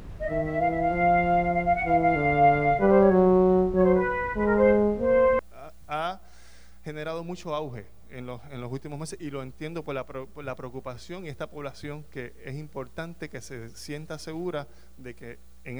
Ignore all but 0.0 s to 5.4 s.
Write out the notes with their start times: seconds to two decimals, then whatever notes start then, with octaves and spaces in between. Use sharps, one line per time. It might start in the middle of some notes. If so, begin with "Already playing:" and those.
0.20 D#5
0.28 D#3 E5
0.43 E5
0.60 E3 F5
0.70 E5
0.80 F5
0.91 F3
1.54 F5
1.64 F5
1.75 F#5
1.84 E3 F5
2.00 F5
2.16 D3
2.79 G3 B4
2.89 C5
3.00 C#5
3.10 F#3
3.73 F#3 C#5
3.84 C5
3.94 B4
4.36 G#3 B4
4.46 A#4
4.57 C5
4.99 A#3 C5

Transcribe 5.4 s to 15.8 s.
ha, generado mucho auge en los, en los últimos meses y lo entiendo por la, por la preocupación y esta población que es importante que se sienta segura de que en